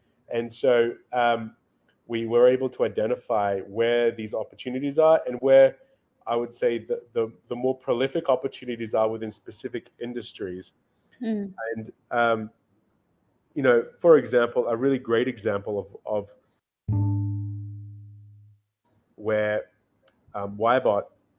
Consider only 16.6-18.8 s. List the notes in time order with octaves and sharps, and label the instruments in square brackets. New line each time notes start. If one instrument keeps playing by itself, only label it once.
[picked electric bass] G#2 D4